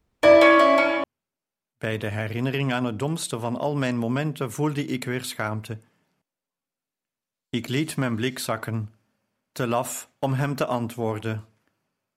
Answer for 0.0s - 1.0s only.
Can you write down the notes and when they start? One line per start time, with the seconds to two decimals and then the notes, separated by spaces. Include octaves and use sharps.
0.23 E4 D5
0.41 C#4
0.59 E4
0.78 C#4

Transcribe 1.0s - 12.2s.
Bij de herinnering aan het domste van al mijn momenten voelde ik weer schaamte. Ik liet mijn blik zakken, te laf om hem te antwoorden.